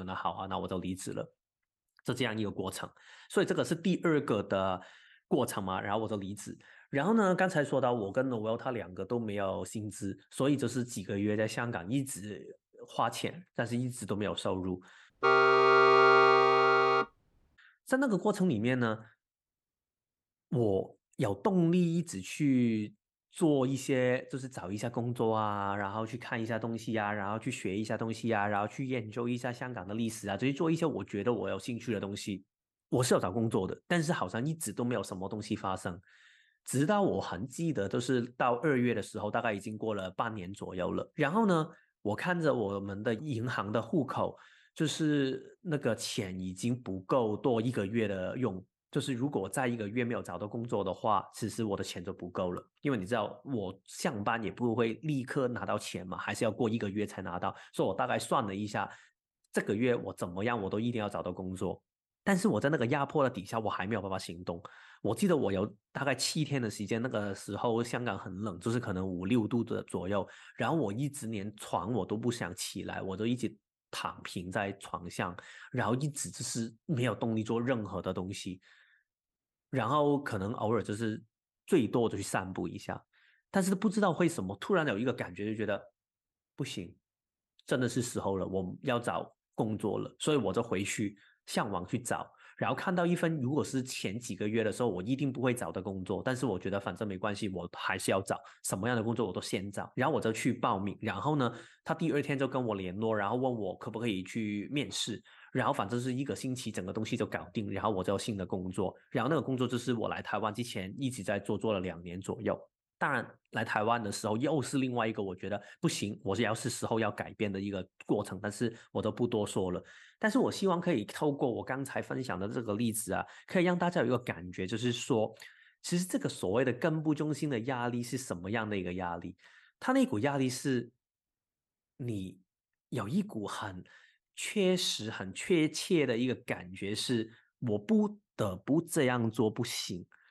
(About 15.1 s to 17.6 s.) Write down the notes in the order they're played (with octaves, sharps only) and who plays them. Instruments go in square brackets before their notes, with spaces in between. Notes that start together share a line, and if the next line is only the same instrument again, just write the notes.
[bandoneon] C3 G4 A#4 C#6 D#6 F6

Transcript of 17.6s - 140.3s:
在那个过程里面呢，我有动力一直去做一些，就是找一下工作啊，然后去看一下东西啊，然后去学一下东西啊，然后去研究一下香港的历史啊，这些做一些我觉得我有兴趣的东西。我是有找工作的，但是好像一直都没有什么东西发生。直到我很记得，就是到二月的时候，大概已经过了半年左右了。然后呢，我看着我们的银行的户口，就是那个钱已经不够多一个月的用。就是如果在一个月没有找到工作的话，其实我的钱就不够了。因为你知道，我上班也不会立刻拿到钱嘛，还是要过一个月才拿到。所以我大概算了一下，这个月我怎么样，我都一定要找到工作。但是我在那个压迫的底下，我还没有办法行动。我记得我有大概七天的时间，那个时候香港很冷，就是可能五六度的左右。然后我一直连床我都不想起来，我都一直躺平在床上，然后一直就是没有动力做任何的东西。然后可能偶尔就是最多就去散步一下，但是不知道为什么突然有一个感觉，就觉得不行，真的是时候了，我要找工作了，所以我就回去上网去找。然后看到一份，如果是前几个月的时候，我一定不会找的工作，但是我觉得反正没关系，我还是要找什么样的工作我都先找，然后我就去报名。然后呢，他第二天就跟我联络，然后问我可不可以去面试。然后反正是一个星期，整个东西就搞定。然后我就新的工作，然后那个工作就是我来台湾之前一直在做，做了两年左右。当然，来台湾的时候又是另外一个我觉得不行，我是要是时候要改变的一个过程，但是我都不多说了。但是我希望可以透过我刚才分享的这个例子啊，可以让大家有一个感觉，就是说，其实这个所谓的根部中心的压力是什么样的一个压力？它那股压力是，你有一股很确实、很确切的一个感觉，是我不得不这样做不行。